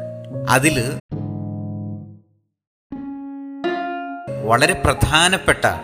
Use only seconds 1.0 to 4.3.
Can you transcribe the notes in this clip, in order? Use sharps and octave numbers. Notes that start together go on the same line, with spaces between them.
G#2 D3 E3
C#4
F4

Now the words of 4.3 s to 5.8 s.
വളരെ പ്രധാനപ്പെട്ട